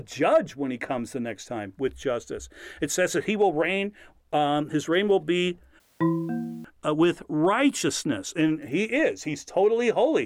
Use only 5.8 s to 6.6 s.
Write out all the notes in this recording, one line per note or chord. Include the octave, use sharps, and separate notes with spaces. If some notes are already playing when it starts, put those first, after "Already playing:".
E3 E4
A#3